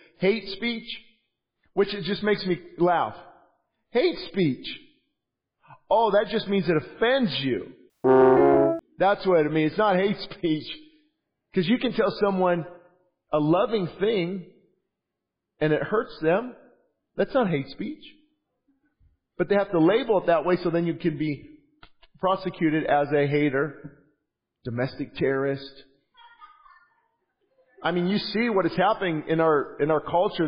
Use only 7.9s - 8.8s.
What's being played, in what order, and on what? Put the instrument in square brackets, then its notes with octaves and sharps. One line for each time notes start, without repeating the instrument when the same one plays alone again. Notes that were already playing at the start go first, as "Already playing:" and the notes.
[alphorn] C3 [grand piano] F#4
[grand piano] F#4
[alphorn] C#3 [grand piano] F4
[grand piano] E4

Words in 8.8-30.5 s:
That's what it means. It's not hate speech. Because you can tell someone a loving thing and it hurts them. That's not hate speech. But they have to label it that way so then you can be prosecuted as a hater domestic terrorist. I mean, you see what is happening in our, in our culture.